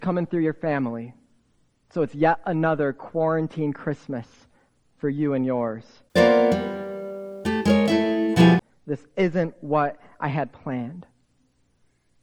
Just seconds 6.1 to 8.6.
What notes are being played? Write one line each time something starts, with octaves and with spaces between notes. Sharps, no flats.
A#3 B3 F4 A#4 C5 D5
G3
A3 G4
G#3 A#4 C#5
A3 E4 E5
B2 F3 G3 E4 F4 G#4